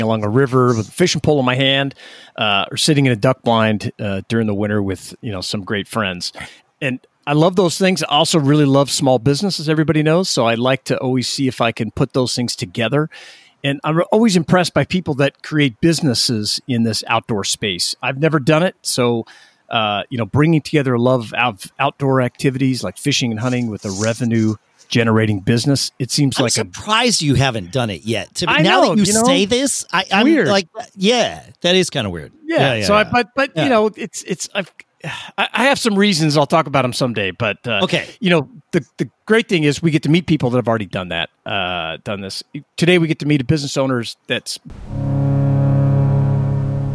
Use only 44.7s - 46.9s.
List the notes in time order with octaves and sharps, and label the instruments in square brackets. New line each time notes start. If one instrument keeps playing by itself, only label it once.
[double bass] G#2 C#3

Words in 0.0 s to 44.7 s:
along a river with a fishing pole in my hand, uh, or sitting in a duck blind uh, during the winter with you know some great friends. And I love those things. I also really love small business, as everybody knows. So I like to always see if I can put those things together. And I'm always impressed by people that create businesses in this outdoor space. I've never done it, so uh, you know, bringing together a love of outdoor activities like fishing and hunting with a revenue generating business. It seems I'm like surprised a, you haven't done it yet. To, I now know, that you, you know, say this, I, am like, yeah, that is kind of weird. Yeah. yeah, yeah so, yeah. I, but but you know, it's it's I've I have some reasons. I'll talk about them someday. But uh, okay, you know, the the great thing is we get to meet people that have already done that, uh, done this. Today, we get to meet a business owners that's